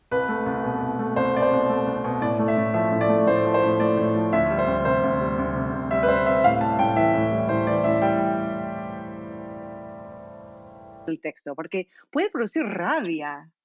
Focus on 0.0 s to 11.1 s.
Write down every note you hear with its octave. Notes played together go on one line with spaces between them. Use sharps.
C2 B4
A3
C2
B2
C2
A3
C2 C5
B2 D5
C5
C2
A3
C2
B2
A2 D5
A3
E5
A2
F3 E5
A2
D5
A3
A2 C5
F3
C5
A2
A3 D5
A2
F3
D2 E5
G3
C5
D2
C3 C5
D2
G3
D2
C3
D2
G3 E5
B4
D2 C5
C3 E5
A2 F5
G3 A5
A2 G5
E3 E5
A2
G3
A2 C5
E3 D5
A2 E5
G3 G5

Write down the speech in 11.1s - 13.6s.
el texto? Porque puede producir rabia,